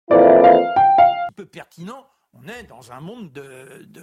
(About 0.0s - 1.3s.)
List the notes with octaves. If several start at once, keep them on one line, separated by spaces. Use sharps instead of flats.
F2 E3 A#3 E4 D5
F5
G5
F5